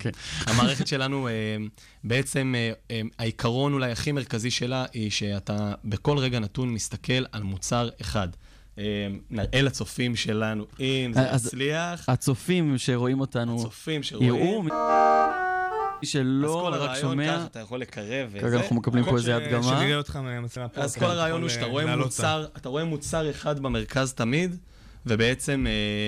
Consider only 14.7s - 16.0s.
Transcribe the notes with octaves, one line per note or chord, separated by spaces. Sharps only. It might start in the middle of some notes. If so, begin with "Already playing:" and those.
Already playing: A#3 D#4
G4
F#4
A4
G4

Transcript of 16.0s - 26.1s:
אז שלא כל רק הרעיון שומע, ככה, אתה יכול לקרב וזה. כרגע אנחנו מקבלים פה איזה הדגמה. שנראה אותך מהמצלמה פה. אז אתה כל הרעיון הוא שאתה רואה מוצר, אתה רואה מוצר אחד במרכז תמיד, ובעצם